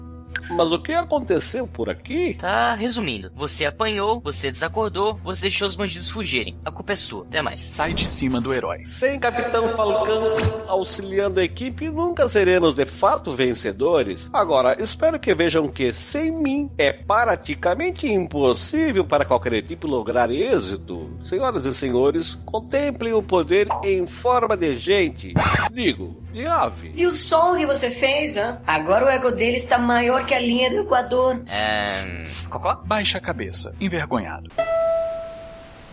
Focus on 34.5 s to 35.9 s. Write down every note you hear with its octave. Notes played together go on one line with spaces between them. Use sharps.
E5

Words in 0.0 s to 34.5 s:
Mas o que aconteceu por aqui? Tá, resumindo. Você apanhou, você desacordou, você deixou os bandidos fugirem. A culpa é sua. Até mais. Sai de cima do herói. Sem Capitão Falcão auxiliando a equipe, nunca seremos de fato vencedores. Agora, espero que vejam que sem mim é praticamente impossível para qualquer equipe lograr êxito. Senhoras e senhores, contemplem o poder em forma de gente. Digo, de ave. Viu o que você fez, hã? Agora o ego dele está maior que a linha do Equador. É. Cocó? Baixa a cabeça, envergonhado.